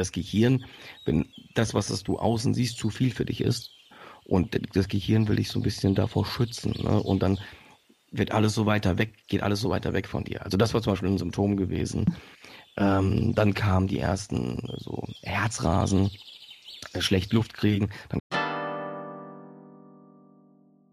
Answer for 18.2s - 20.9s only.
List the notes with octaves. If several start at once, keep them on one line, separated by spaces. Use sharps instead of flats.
D#3 G3 A#3 B3 D4 A4